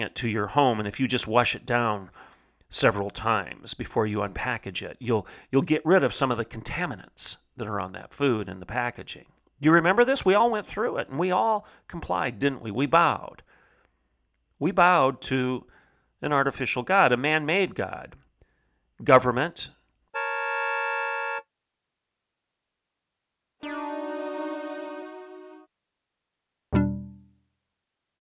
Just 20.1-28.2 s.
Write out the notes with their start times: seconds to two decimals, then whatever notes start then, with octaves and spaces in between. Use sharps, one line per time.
20.15 A#4 C#5 A5
23.63 D4 D#4 F#4
26.73 E2 B2 G3 D4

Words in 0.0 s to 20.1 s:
it to your home. And if you just wash it down several times before you unpackage it, you'll, you'll get rid of some of the contaminants that are on that food and the packaging. Do you remember this? We all went through it and we all complied, didn't we? We bowed. We bowed to an artificial God, a man made God. Government,